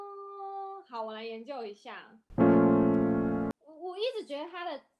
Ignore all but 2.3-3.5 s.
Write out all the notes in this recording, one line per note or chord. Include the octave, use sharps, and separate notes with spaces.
A#2 F3 A3 C#4 F4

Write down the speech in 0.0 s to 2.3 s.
好，我来研究一下。